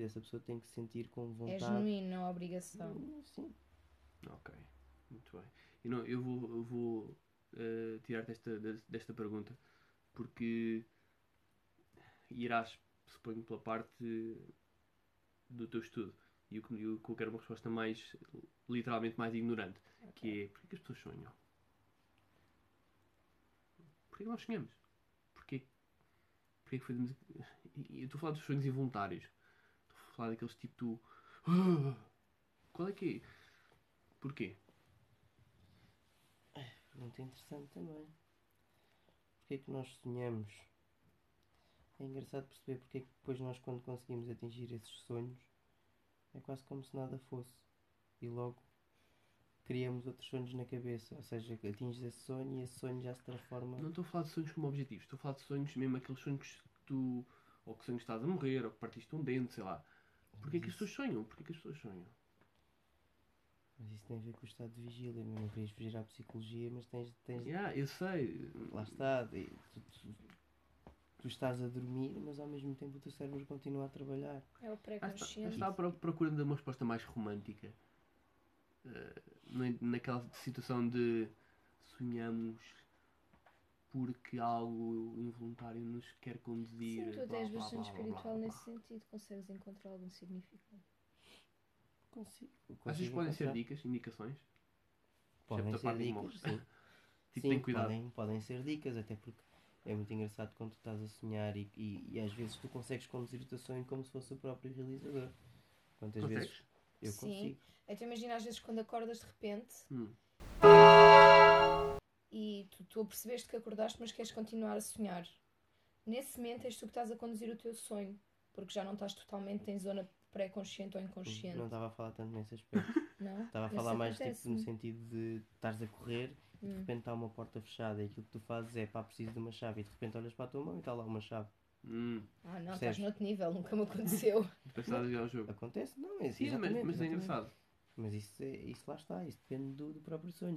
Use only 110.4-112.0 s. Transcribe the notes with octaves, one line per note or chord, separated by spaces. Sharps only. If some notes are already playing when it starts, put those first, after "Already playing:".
E3 E4 G#4 C#5 F5 A5 D#6 F6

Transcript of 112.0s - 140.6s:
e tu, tu percebeste que acordaste, mas queres continuar a sonhar. Nesse momento és tu que estás a conduzir o teu sonho, porque já não estás totalmente em zona pré-consciente ou inconsciente. Não estava a falar tanto nesse aspecto. Não? Estava a falar mais tipo, no sentido de estares a correr e de Hum. repente está uma porta fechada e aquilo que tu fazes é pá, preciso de uma chave e de repente olhas para a tua mão e está lá uma chave. Hum. Ah, não, Percebes? estás noutro nível, nunca me aconteceu. Pensar a jogar o jogo. Acontece? Não, é Sim, mas, exatamente, mas é engraçado. Mas isso, é, isso lá está, isso depende do, do próprio sonho.